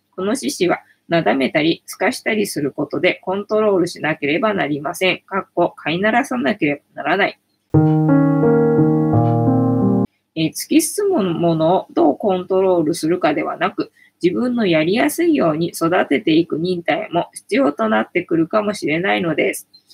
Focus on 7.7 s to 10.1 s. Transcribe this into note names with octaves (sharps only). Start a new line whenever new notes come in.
D#3
C#4
A#3
D#3
A#2
C4
G3